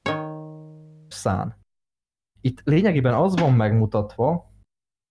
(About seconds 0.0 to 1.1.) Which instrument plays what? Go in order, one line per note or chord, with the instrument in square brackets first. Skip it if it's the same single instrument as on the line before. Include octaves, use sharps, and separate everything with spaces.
[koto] D#3 C#5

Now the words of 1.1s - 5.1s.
szán. Itt lényegében az van megmutatva,